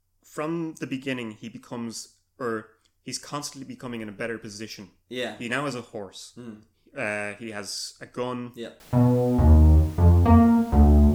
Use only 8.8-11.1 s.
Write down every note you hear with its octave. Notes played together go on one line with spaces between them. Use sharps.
B2
D#2
F2
A#3
D2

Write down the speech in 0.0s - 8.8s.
from the beginning he becomes, or he's constantly becoming in a better position. Yeah. He now has a horse. Uh, he has a gun. Yeah.